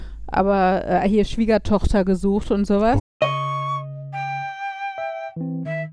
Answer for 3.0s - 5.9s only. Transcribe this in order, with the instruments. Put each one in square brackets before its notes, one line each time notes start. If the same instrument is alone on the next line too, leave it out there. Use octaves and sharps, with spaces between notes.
[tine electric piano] C#3 [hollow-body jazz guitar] D#5 [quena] C#6
[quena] G5
[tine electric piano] E5
E3 C4
[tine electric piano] D#3 [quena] E5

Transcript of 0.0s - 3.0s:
aber äh, hier Schwiegertochter gesucht und sowas.